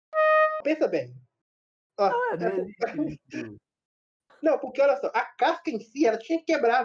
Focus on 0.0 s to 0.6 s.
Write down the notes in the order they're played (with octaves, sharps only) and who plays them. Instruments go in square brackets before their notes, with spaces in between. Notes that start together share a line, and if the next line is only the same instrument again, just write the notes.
[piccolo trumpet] D#5